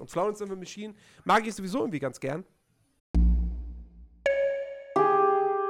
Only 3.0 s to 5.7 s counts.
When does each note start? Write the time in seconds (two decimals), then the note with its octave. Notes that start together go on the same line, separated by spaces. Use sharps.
3.15 A#1
4.26 C#5
4.96 G4 G#4